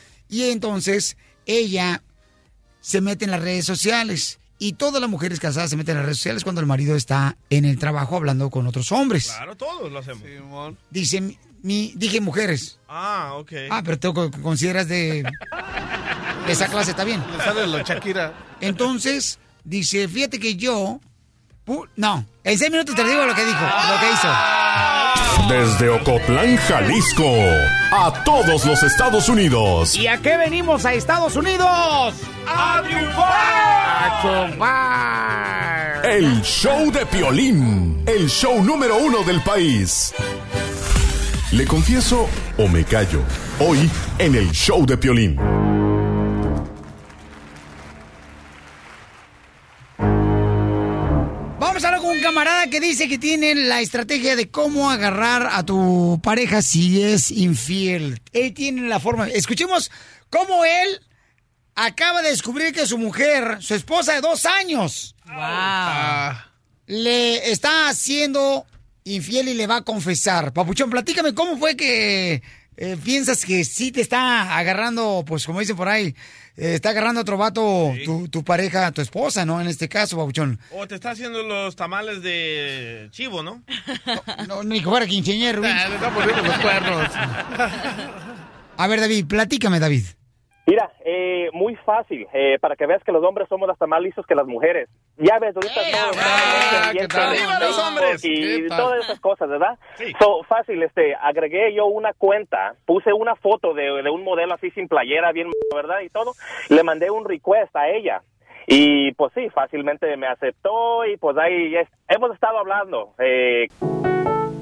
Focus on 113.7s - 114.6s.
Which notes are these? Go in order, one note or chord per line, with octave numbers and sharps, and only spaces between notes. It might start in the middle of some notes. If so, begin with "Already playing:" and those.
C#3 E3 A3 F#4
F#4
A4